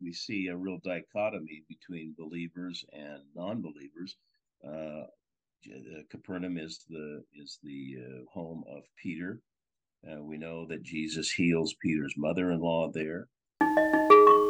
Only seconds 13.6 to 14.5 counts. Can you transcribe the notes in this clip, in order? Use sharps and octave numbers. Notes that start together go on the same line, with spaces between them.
D#4
D#5
D#4
G#4
C#6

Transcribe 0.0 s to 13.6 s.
We see a real dichotomy between believers and non-believers. Uh, Capernaum is the is the uh, home of Peter Uh, we know that Jesus heals Peter's mother in law there.